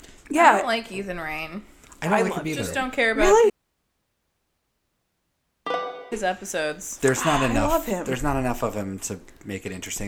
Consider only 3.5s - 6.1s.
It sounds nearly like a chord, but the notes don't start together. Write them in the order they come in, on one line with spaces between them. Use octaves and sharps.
G4 B4 F#5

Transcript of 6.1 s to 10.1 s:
his episodes. There's not I enough. love him. There's not enough of him to make it interesting.